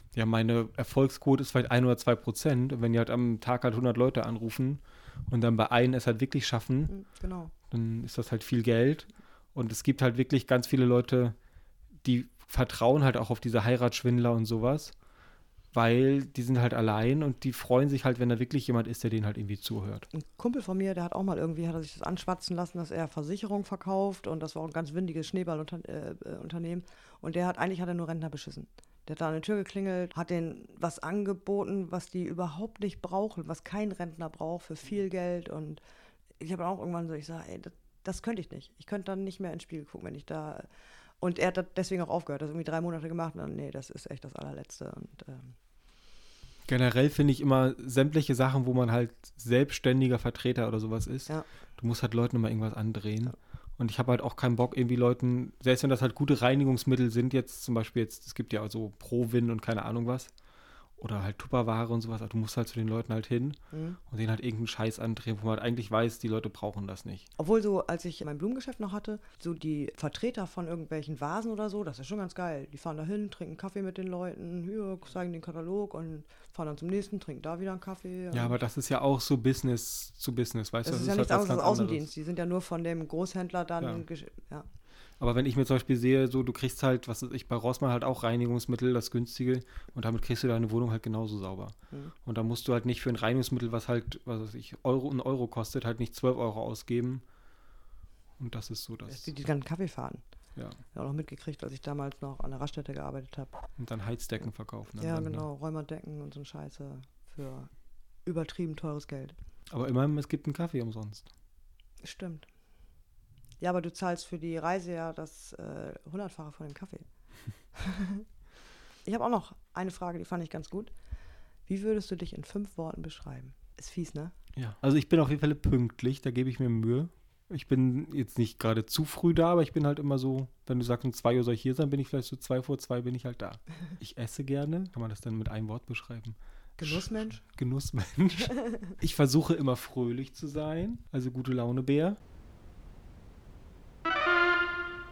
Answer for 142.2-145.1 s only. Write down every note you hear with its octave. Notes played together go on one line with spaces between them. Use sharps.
E4
F#5
D5
D#5
F4